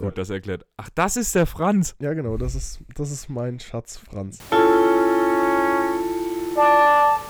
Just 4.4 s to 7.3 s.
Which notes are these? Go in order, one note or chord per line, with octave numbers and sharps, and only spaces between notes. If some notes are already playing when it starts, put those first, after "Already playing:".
C#4 E4 F4 A4
D5 A5